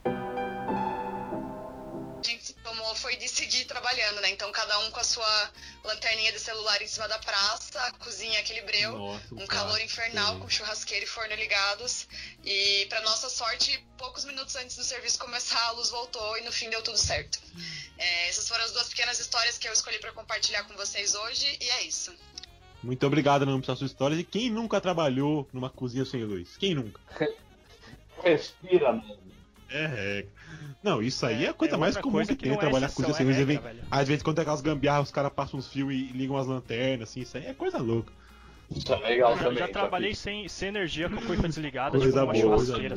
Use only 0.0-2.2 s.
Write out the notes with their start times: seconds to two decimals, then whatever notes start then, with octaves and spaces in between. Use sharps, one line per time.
0.05 C2 B2 G3 B3 G5
0.37 G5
0.68 C2 B2 G3 B3 A5
0.76 G#5
0.85 A5
1.31 C3 E3 G#3 C4
1.92 C3 E3 G#3 C4